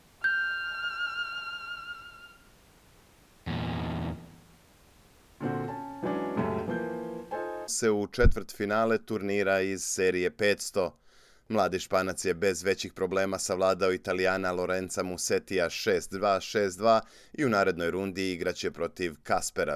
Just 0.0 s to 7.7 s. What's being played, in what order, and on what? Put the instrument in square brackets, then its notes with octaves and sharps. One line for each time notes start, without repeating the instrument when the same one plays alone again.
[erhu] F6 [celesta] G6
[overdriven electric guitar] E2 A#2
[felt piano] A#2 D3 C4 F#4
C#4 A5
E3 F#3 G#3 C#4 D4
D#1 C#2 F#2 A3 C#4
E3 F3 A#3 G6
D#4 F4 A4 C5 G#5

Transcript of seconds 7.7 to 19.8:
se u četvrt finale turnira iz serije 500. Mladi Španac je bez većih problema savladao Italijana Lorenza Musetija 6-2-6-2 i u narednoj rundi igraće protiv Kaspera